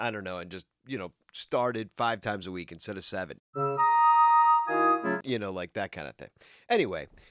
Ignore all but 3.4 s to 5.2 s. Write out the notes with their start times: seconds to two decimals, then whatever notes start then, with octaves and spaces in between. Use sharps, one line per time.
3.56 C#3 E6
3.78 A#5 D#6
4.67 D#3 E4 F#4 F5 G#5 D#6
5.04 C#3 F#3 A3 C#4 E4 F4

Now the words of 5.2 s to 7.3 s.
You know, like that kind of thing. Anyway,